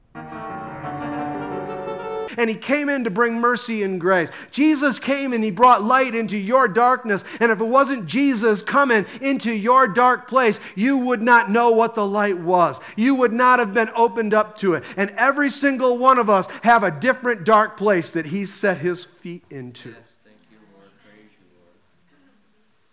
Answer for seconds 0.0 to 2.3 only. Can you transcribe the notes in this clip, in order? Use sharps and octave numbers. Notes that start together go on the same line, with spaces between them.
D#3 A#3
D#3 A3
F#2
F#1
D3 A3
A#3 D4
A#3
D3 C4
G3
A#4
F#3 A4
F#3 A4
F#3 A4
A#4
A4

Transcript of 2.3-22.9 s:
and he came in to bring mercy and grace. Jesus came and he brought light into your darkness. And if it wasn't Jesus coming into your dark place, you would not know what the light was. You would not have been opened up to it. And every single one of us have a different dark place that he set his feet into. Yes, thank you, you.